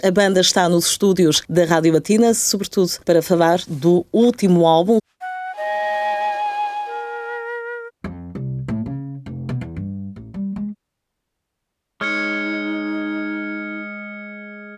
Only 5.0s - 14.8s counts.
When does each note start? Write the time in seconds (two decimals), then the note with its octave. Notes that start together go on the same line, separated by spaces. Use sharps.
5.21 F#5
5.57 D#5 G#5
6.86 A#4
8.04 F2
8.35 C2
8.68 A2
8.86 C#3
9.26 F1
9.49 B2
9.61 E2
9.76 G2
10.16 A1
10.34 G3
10.56 G#3
12.01 G#3 D#4 C#5 F6 G#6 C#7